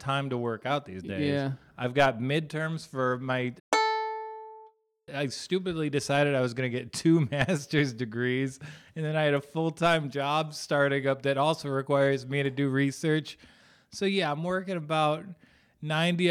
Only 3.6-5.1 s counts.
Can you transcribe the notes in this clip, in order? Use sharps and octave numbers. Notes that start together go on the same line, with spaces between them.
A4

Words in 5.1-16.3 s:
I stupidly decided I was going to get two master's degrees, and then I had a full time job starting up that also requires me to do research. So yeah, I'm working about ninety